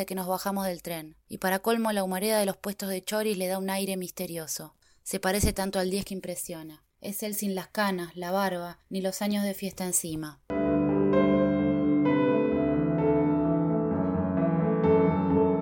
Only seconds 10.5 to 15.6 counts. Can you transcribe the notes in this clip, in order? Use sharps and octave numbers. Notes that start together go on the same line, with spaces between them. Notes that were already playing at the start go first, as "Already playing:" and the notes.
Already playing: D2 G3 B4
D2
G3
D2 C5
D3
D2
D3
C3 B4
A3
D2
E3
D2 A4
D2
E3
A3
F#2
F#2
E3
A3
F#2 A4
F#2
F#2 A4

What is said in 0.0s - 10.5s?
que nos bajamos del tren, y para colmo la humareda de los puestos de choris le da un aire misterioso. Se parece tanto al 10 que impresiona. Es él sin las canas, la barba, ni los años de fiesta encima.